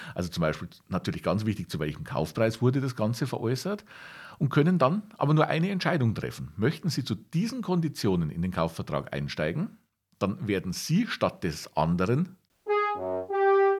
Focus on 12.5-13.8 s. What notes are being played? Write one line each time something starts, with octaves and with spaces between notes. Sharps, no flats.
G#4
F#2
G4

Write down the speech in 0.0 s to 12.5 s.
Also zum Beispiel natürlich ganz wichtig, zu welchem Kaufpreis wurde das Ganze veräußert und können dann aber nur eine Entscheidung treffen. Möchten Sie zu diesen Konditionen in den Kaufvertrag einsteigen dann werden Sie statt des anderen